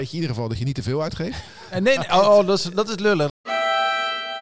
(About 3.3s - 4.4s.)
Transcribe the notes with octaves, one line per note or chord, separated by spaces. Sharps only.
E5 G5